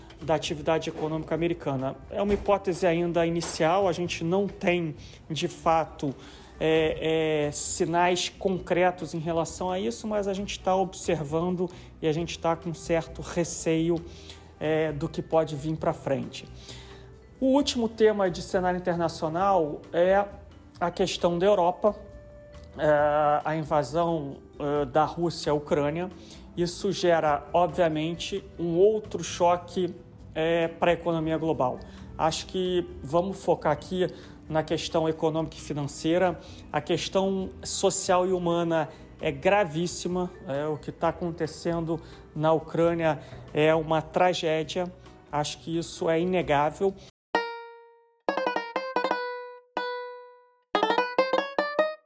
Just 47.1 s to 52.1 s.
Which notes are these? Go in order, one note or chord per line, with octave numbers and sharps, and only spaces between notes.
A#4
C#5
C5
B4
A#4
C5
B4
C5
B4
B4
G#4
A4
A#4
B4
C5
C5
C#5
D5
D#5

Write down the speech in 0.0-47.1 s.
da atividade econômica americana. É uma hipótese ainda inicial, a gente não tem de fato é, é, sinais concretos em relação a isso, mas a gente está observando e a gente está com certo receio é, do que pode vir para frente. O último tema de cenário internacional é a questão da Europa, é, a invasão é, da Rússia à Ucrânia isso gera, obviamente, um outro choque é, para a economia global. Acho que vamos focar aqui na questão econômica e financeira. A questão social e humana é gravíssima. É, o que está acontecendo na Ucrânia é uma tragédia. Acho que isso é inegável.